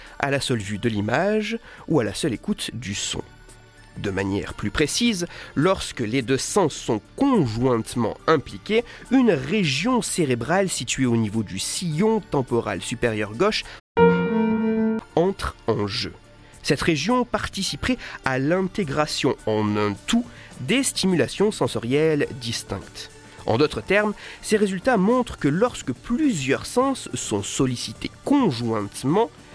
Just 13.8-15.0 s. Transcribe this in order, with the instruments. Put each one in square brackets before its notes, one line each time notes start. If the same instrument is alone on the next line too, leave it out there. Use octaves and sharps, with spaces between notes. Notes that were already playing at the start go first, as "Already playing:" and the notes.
[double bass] F3 [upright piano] A#4
[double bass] A3
A3